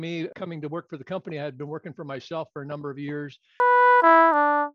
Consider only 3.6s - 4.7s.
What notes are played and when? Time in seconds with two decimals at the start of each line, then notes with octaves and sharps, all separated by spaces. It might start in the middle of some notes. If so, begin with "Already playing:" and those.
Already playing: B4
4.02 E4
4.32 D4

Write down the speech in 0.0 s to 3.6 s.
me coming to work for the company, I had been working for myself for a number of years.